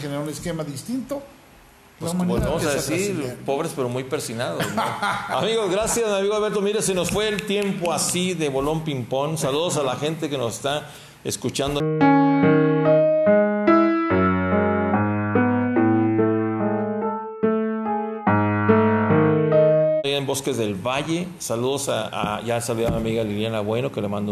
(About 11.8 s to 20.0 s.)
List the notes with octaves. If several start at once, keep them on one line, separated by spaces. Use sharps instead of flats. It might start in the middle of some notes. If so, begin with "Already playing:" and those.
Already playing: D#3
C#4
D#3
D#4
G#3
E4
F#2
G#3
G#2
B3
A2
A3
G#3
A4
A3
G#4
G#2
A3
D#3
D#4